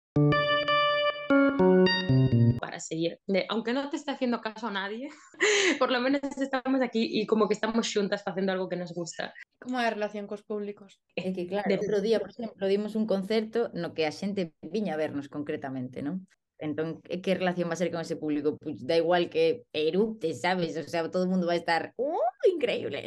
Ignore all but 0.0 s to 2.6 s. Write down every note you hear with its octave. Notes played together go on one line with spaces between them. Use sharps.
D3
D5
D5
C#4
F#3
A#5
C3
A#2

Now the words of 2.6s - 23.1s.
para seguir. De, aunque non te está haciendo caso a nadie, por lo menos estamos aquí e como que estamos xuntas facendo algo que nos gusta. Como a relación cos públicos? É que claro, de... outro día, por exemplo, dimos un concerto no que a xente viña a vernos concretamente, non? Entón, que relación va a ser con ese público? Pois da igual que erupte, sabes? O sea, todo o mundo vai estar uh, increíble.